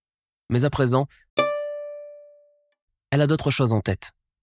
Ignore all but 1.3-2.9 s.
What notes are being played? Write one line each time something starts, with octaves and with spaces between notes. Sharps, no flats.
D5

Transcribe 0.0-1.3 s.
Mais à présent,